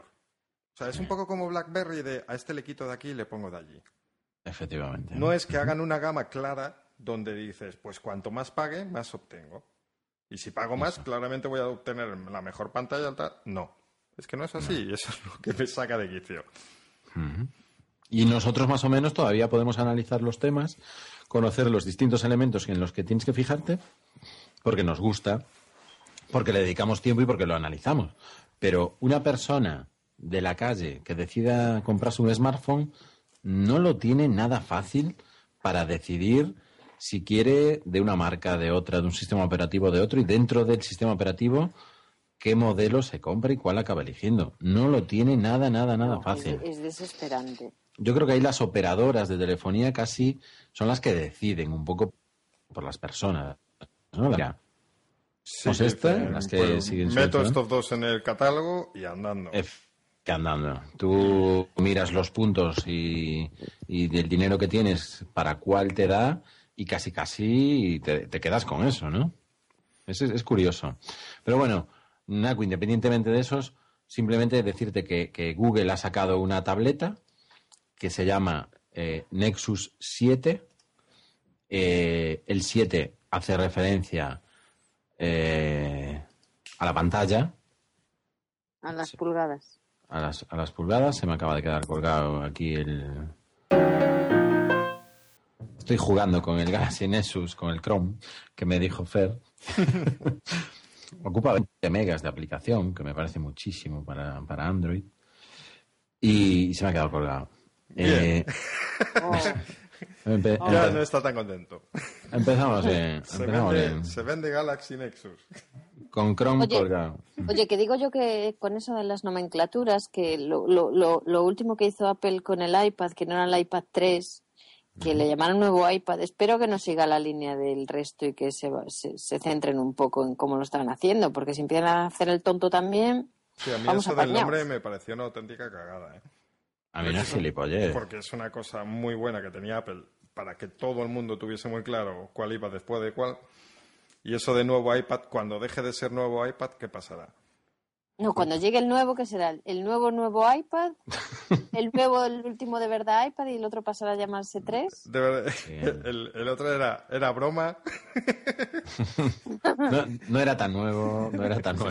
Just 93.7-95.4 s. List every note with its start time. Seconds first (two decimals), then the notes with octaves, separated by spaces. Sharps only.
93.71 F2 D#3 F#3 C#4
94.00 C#4
94.30 A#2 F3 D#4
94.50 D#4
94.70 C5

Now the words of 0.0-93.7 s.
O sea, es un poco como BlackBerry de a este le quito de aquí y le pongo de allí. Efectivamente. No es que hagan una gama clara donde dices, pues cuanto más pague, más obtengo. Y si pago más, claramente voy a obtener la mejor pantalla alta. No. Es que no es así, y eso es lo que me saca de quicio. Y nosotros más o menos todavía podemos analizar los temas, conocer los distintos elementos en los que tienes que fijarte, porque nos gusta, porque le dedicamos tiempo y porque lo analizamos. Pero una persona de la calle que decida comprarse un smartphone no lo tiene nada fácil para decidir si quiere de una marca, de otra, de un sistema operativo, de otro, y dentro del sistema operativo, qué modelo se compra y cuál acaba eligiendo. No lo tiene nada, nada, nada fácil. es desesperante yo creo que ahí las operadoras de telefonía casi son las que deciden un poco por las personas. ¿no? Sí, las que siguen Meto estos dos en el catálogo y andando. que andando. Tú miras los puntos y, y del dinero que tienes para cuál te da y casi casi te, quedas con eso, ¿no? Es, es, curioso. Pero bueno, Naku, independientemente de esos, simplemente decirte que, que Google ha sacado una tableta que se llama eh, Nexus 7. Eh, el 7 hace referencia eh, a la pantalla. A las pulgadas. A las, a las pulgadas. Se me acaba de quedar colgado aquí el...